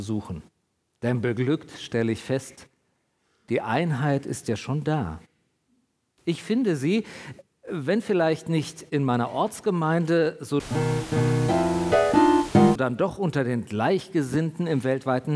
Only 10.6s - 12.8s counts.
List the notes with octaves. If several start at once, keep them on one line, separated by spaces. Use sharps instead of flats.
B2 D#3
B2 D#3
F2 E4 F4 B4 G5
G#4 B4 D5 E5 F#5
D4 D#4 F4
D#3 G3 G#3 F4 F#5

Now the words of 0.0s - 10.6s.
suchen. Denn beglückt stelle ich fest, die Einheit ist ja schon da. Ich finde sie, wenn vielleicht nicht in meiner Ortsgemeinde, so